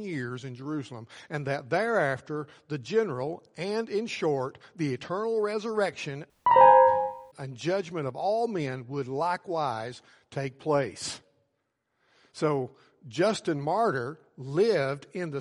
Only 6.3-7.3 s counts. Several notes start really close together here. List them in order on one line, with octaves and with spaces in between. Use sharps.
B5 A#5 C5 G#5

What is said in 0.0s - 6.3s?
years in Jerusalem, and that thereafter the general and, in short, the eternal resurrection